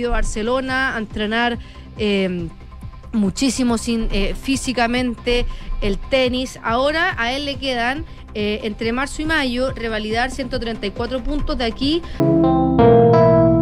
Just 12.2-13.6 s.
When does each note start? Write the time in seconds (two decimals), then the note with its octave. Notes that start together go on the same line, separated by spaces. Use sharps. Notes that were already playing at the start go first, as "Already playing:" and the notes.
Already playing: C#2 C#3 E3 E4
12.44 C4
12.79 B1 A2 E3 A#3
13.13 E4